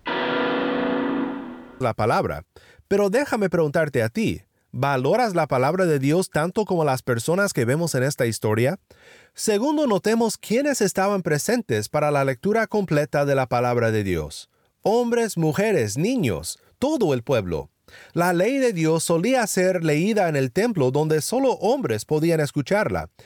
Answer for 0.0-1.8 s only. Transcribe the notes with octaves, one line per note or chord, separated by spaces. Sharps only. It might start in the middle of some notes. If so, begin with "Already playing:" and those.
B3 C#4 E4 F#4 A#4 B4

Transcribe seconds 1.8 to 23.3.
la palabra, pero déjame preguntarte a ti, ¿valoras la palabra de Dios tanto como las personas que vemos en esta historia? Segundo, notemos quiénes estaban presentes para la lectura completa de la palabra de Dios. Hombres, mujeres, niños, todo el pueblo. La ley de Dios solía ser leída en el templo donde solo hombres podían escucharla,